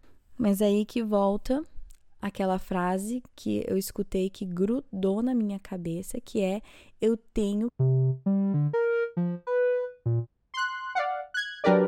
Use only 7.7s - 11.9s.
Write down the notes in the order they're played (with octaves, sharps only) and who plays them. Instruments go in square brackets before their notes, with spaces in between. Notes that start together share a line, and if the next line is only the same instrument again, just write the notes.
[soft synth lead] C3
G3
D3
A#4
F3
B4
A#2
[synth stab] C6 F#6
D5 F5 F#5
F#6 G#6
F#3 D4 G4 A#4 B4 D5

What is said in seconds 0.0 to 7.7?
Mas aí que volta aquela frase que eu escutei que grudou na minha cabeça, que é eu tenho